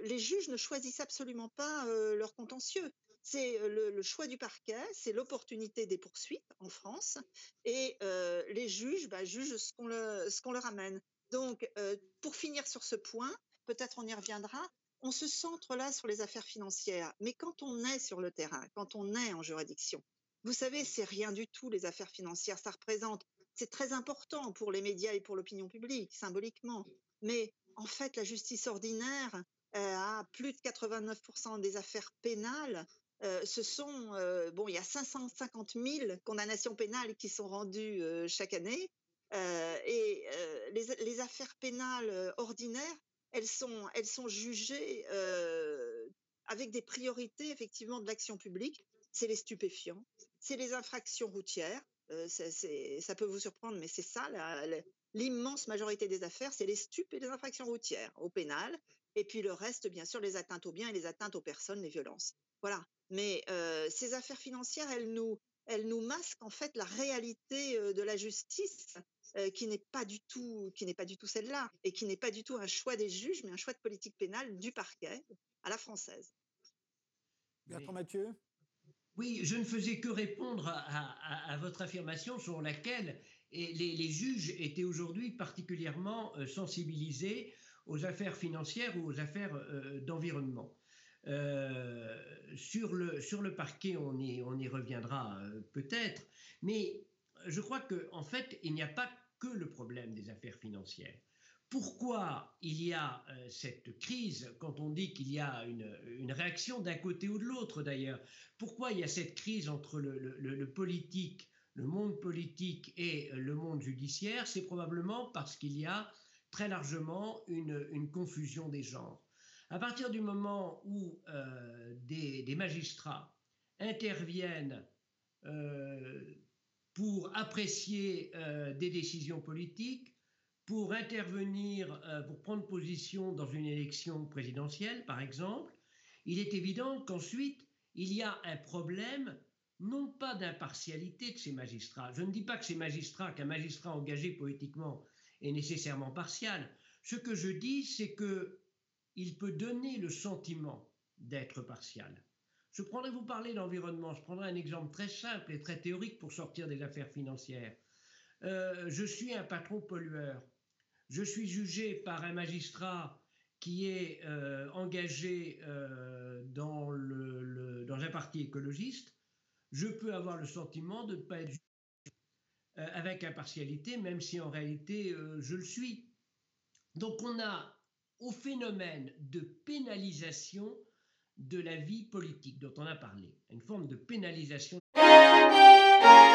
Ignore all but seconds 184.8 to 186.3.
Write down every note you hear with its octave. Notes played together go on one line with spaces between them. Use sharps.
C#4 D#4 F4 G#4 D#5
G4 G5
A#3 C#4 F4 G#4 A#4 A#5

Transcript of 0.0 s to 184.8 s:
les juges ne choisissent absolument pas leur contentieux. C'est le, choix du parquet, c'est l'opportunité des poursuites en France, et les juges bah, jugent ce qu'on, ce qu'on leur amène. Donc, pour finir sur ce point, peut-être on y reviendra, on se centre là sur les affaires financières, mais quand on est sur le terrain, quand on est en juridiction, vous savez, c'est rien du tout les affaires financières. Ça représente, c'est très important pour les médias et pour l'opinion publique, symboliquement. Mais en fait, la justice ordinaire euh, a plus de 89% des affaires pénales. Euh, ce sont, euh, bon, il y a 550 000 condamnations pénales qui sont rendues chaque année. et les, affaires pénales ordinaires elles sont, elles sont jugées avec des priorités effectivement de l'action publique. C'est les stupéfiants, c'est les infractions routières. Euh, ça peut vous surprendre, mais c'est ça l'immense majorité des affaires, c'est les stupes et les infractions routières au pénal. et puis le reste, bien sûr, les atteintes aux biens et les atteintes aux personnes, les violences. Voilà. Mais ces affaires financières, elles nous, elles nous masquent en fait la réalité de la justice, qui n'est pas du tout, qui n'est pas du tout celle-là, et qui n'est pas du tout un choix des juges, mais un choix de politique pénale du parquet à la française. Bertrand Mathieu? Oui, je ne faisais que répondre à, votre affirmation sur laquelle les, juges étaient aujourd'hui particulièrement sensibilisés aux affaires financières ou aux affaires d'environnement. Euh, sur, le, sur le parquet, on y, on y reviendra euh, peut-être, mais je crois qu'en en fait, il n'y a pas que le problème des affaires financières. Pourquoi il y a euh, cette crise, quand on dit qu'il y a une, réaction d'un côté ou de l'autre d'ailleurs, pourquoi il y a cette crise entre le, politique, le monde politique et le monde judiciaire? C'est probablement parce qu'il y a très largement une, confusion des genres. À partir du moment où euh, des, magistrats interviennent euh, pour apprécier des décisions politiques, pour intervenir, pour prendre position dans une élection présidentielle, par exemple, il est évident qu'ensuite, il y a un problème non pas d'impartialité de ces magistrats. Je ne dis pas que ces magistrats, qu'un magistrat engagé politiquement est nécessairement partial. Ce que je dis, c'est que il peut donner le sentiment d'être partial. Je prendrai vous parler d'environnement. Je prendrai un exemple très simple et très théorique pour sortir des affaires financières. Euh, je suis un patron pollueur. Je suis jugé par un magistrat qui est euh, engagé euh, dans, un parti écologiste. Je peux avoir le sentiment de ne pas être jugé avec impartialité, même si en réalité je le suis. Donc on a au phénomène de pénalisation de la vie politique dont on a parlé, une forme de pénalisation